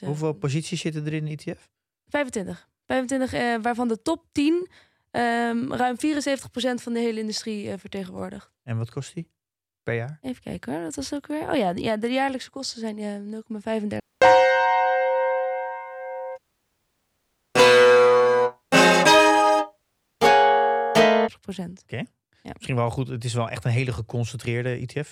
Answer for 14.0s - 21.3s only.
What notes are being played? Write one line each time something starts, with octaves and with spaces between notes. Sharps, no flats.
C5 F#5 A#5
B2 A#3 B4
F3 G#3 C4
D#4 G#4 D#5
A#3 G#4 C#5 F#5 G#5
A3 A#3 D#5 B5 C6